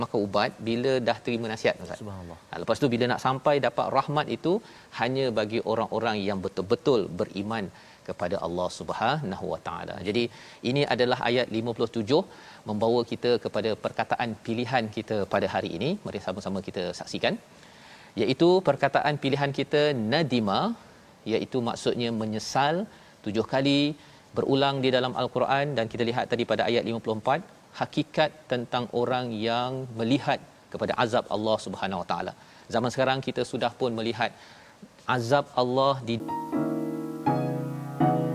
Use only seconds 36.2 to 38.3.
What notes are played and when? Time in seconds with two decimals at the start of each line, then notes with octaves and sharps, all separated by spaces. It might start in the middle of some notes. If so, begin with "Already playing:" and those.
Already playing: D#3 A#3 C#4 E4
36.28 A#5
36.52 D#3 A#3 C#4 E4
37.26 C#3 E3 B3 D#4 G#5
38.00 C#3 E3 B3 D#4 F#5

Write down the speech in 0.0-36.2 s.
makan ubat bila dah terima nasihat subhanallah ha, lepas tu bila nak sampai dapat rahmat itu hanya bagi orang-orang yang betul-betul beriman kepada Allah Subhanahu Wa Taala. Jadi ini adalah ayat 57 membawa kita kepada perkataan pilihan kita pada hari ini. Mari sama-sama kita saksikan. Iaitu perkataan pilihan kita nadima iaitu maksudnya menyesal tujuh kali berulang di dalam al-Quran dan kita lihat tadi pada ayat 54 hakikat tentang orang yang melihat kepada azab Allah Subhanahu Wa Taala. Zaman sekarang kita sudah pun melihat azab Allah di